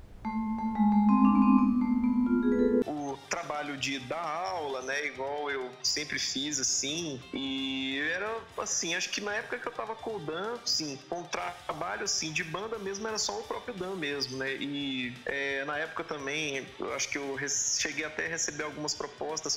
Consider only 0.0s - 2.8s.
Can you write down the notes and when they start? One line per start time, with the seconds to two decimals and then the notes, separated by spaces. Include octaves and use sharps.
0.25 A3
0.59 A3
0.75 G#3
0.92 A3
1.09 C4
1.25 D4
1.35 B3
1.42 C4
1.58 B3
1.81 A3
2.04 B3
2.26 F4
2.43 G#4
2.52 B4
2.59 A4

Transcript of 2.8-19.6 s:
o trabalho de dar aula, né? Igual eu sempre fiz, assim. E era, assim, acho que na época que eu tava com o Dan, assim, com o trabalho, assim, de banda mesmo, era só o próprio Dan mesmo, né? E é, na época também, eu acho que eu cheguei até a receber algumas propostas